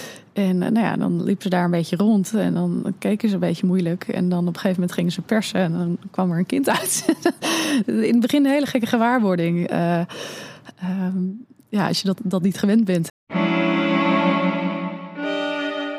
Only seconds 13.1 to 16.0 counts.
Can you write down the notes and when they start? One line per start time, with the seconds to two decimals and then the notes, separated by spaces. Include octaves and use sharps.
13.31 F3 F#3 G#3 C#4 D4 E4
15.17 D4 G4 D#5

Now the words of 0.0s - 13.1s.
En eh, nou ja, dan liepen ze daar een beetje rond en dan keken ze een beetje moeilijk. En dan op een gegeven moment gingen ze persen en dan kwam er een kind uit. In het begin een hele gekke gewaarwording. Uh, ja, als je dat, dat niet gewend bent.